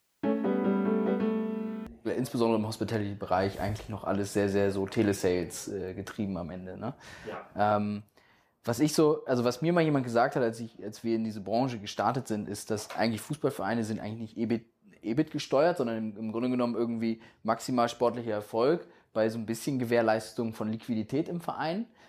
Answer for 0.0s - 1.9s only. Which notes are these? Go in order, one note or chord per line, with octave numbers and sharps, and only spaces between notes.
A3 C#4
G3 B3
G3
A3
G3 B3
A3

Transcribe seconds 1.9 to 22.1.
insbesondere im Hospitality-Bereich eigentlich noch alles sehr, sehr so Telesales äh, getrieben am Ende. Ne? Ja. Ähm, was ich so, also was mir mal jemand gesagt hat, als ich, als wir in diese Branche gestartet sind, ist, dass eigentlich Fußballvereine sind eigentlich nicht EBIT, EBIT gesteuert, sondern im, im Grunde genommen irgendwie maximal sportlicher Erfolg bei so ein bisschen Gewährleistung von Liquidität im Verein.